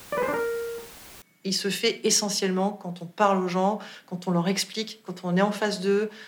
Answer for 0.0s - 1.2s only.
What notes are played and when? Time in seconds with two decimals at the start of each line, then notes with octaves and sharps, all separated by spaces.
0.12 D5
0.18 B4
0.23 C5
0.28 D4
0.34 A#4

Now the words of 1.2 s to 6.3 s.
il se fait essentiellement quand on parle aux gens, quand on leur explique, quand on est en face d'eux.